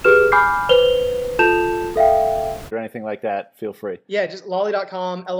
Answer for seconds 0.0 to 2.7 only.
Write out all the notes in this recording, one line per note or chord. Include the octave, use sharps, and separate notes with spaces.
G4 G#4 B4 F6 E7
G#5 B5 D6 F6 G6 C7
B4 C5 F7 G7
F4 A4 A5 G6 E7 F7
A4 E5 F5 G5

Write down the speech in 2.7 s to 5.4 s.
or anything like that, feel free. Yeah, just lolli.com, L